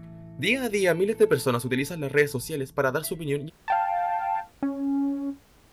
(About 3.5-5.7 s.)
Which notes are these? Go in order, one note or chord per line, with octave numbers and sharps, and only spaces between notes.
F5 G5 A5
C#4